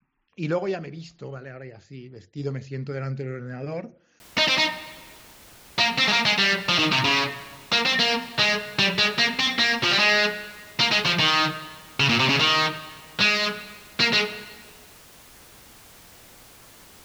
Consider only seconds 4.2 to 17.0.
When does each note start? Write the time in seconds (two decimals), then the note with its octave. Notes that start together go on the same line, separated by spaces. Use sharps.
4.39 D#4
4.48 C4
4.58 D#4
5.78 A#3
5.98 C4
6.08 G#3
6.12 A#3
6.26 G#3
6.39 G3
6.69 F3
6.79 D#3
6.92 C3
7.05 C#3
7.72 A#3
7.85 C4
7.99 A#3
8.39 G#3
8.79 G3
8.98 G#3
9.19 A#3
9.39 C4
9.59 A#3
9.84 F3
9.91 G3
9.99 G#3
10.80 A#3
10.92 G#3
11.06 F3
11.20 D#3
12.00 C#3
12.09 A#2
12.20 C3
12.29 C#3
12.40 D#3
13.20 G#3
14.00 A#3
14.13 G#3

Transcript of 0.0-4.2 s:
Y luego ya me he visto, ¿vale? Ahora ya sí, vestido, me siento delante del ordenador